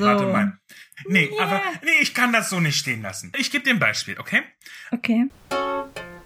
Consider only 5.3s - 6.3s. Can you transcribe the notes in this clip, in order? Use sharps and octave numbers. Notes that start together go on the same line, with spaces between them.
C#4 F#4 A4
F3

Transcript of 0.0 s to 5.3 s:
warte mal. Nee, Ja. aber nee, ich kann das so nicht stehen lassen. Ich gebe dir ein Beispiel, okay? Okay.